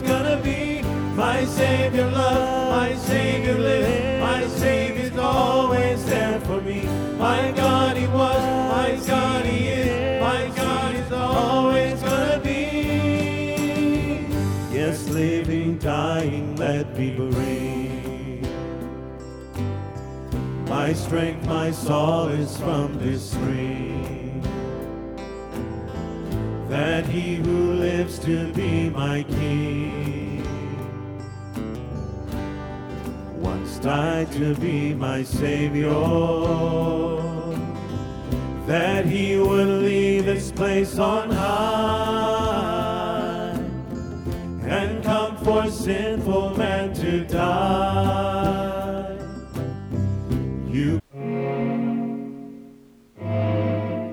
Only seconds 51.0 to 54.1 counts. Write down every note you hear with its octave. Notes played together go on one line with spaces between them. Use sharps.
C#3 F3 A#3
G#2 F3 A#3 E4